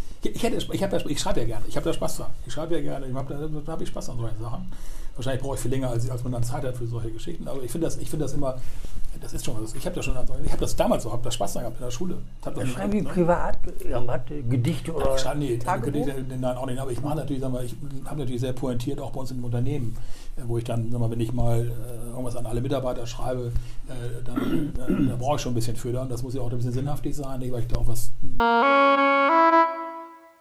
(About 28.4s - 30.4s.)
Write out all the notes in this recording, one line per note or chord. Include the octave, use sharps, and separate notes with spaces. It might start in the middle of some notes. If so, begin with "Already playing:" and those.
Already playing: A#3
C#4
C#4
E4
E4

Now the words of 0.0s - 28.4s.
Ich, hätte, ich, hab ja, ich schreibe ja gerne. Ich habe da Spaß dran. Ich schreibe ja gerne. Ich habe da, da habe ich Spaß an solchen Sachen. Wahrscheinlich brauche ich viel länger, als, als man dann Zeit hat für solche Geschichten. Aber ich finde das, ich finde das immer, das ist schon, ich habe das schon, ich habe das damals so, habe das Spaß daran gehabt in der Schule. Hab das Schreiben die ne? privat irgendwas, Gedichte oder. Ich schreibe nee, Tagebuch? Gedichte, nein, auch nicht. Aber ich mache natürlich, sag mal, ich habe natürlich sehr pointiert, auch bei uns im Unternehmen, äh, wo ich dann, sag mal, wenn ich mal äh, irgendwas an alle Mitarbeiter schreibe, äh, dann, dann, da brauche ich schon ein bisschen für. Und das muss ja auch ein bisschen sinnhaftig sein, weil ich da auch was,